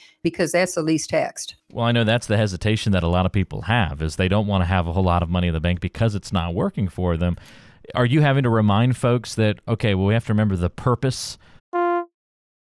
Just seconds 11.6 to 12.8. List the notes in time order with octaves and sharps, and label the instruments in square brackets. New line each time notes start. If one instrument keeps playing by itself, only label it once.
[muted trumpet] F4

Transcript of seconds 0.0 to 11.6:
because that's the least taxed. Well, I know that's the hesitation that a lot of people have is they don't want to have a whole lot of money in the bank because it's not working for them. Are you having to remind folks that okay, well we have to remember the purpose